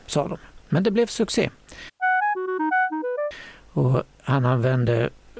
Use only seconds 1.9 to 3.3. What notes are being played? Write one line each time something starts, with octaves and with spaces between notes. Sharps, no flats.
F#5
G#5
F#4
F#4
D#4
F#5
D#4
B4
D5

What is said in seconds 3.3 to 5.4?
Och han använde